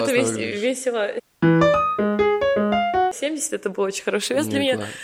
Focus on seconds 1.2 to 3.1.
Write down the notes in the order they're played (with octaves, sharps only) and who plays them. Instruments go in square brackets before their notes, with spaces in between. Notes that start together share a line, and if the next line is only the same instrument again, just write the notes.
[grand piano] E3
D5
D#6
G#3
G#4
C#5
G#3
F5
F#4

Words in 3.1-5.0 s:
70, это был очень хороший вес для Не, меня. класс.